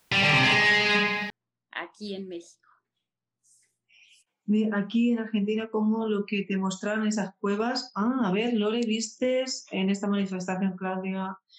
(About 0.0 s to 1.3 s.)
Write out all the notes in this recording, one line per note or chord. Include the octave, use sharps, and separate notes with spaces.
G3
D3
C3
G#3